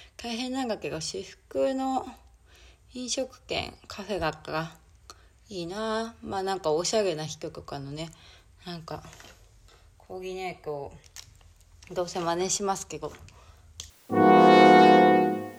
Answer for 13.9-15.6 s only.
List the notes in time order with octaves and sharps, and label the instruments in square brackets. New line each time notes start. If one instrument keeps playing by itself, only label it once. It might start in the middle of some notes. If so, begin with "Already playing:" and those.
[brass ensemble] G#2 F3 A#3 B3 F#4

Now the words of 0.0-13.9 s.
大変なんだけど、私服の飲食店、カフェだったらいいなまあなんかおしゃれな人とかのね、なんか、コーディネートをどうせ真似しますけど。